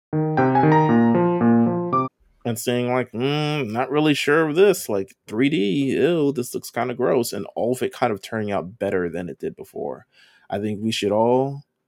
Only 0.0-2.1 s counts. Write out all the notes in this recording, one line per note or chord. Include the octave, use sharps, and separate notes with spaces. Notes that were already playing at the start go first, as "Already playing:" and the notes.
D#3
C3 G5
G#5
D#3
A#5
A#2
F3
A#2
F3
C3 D6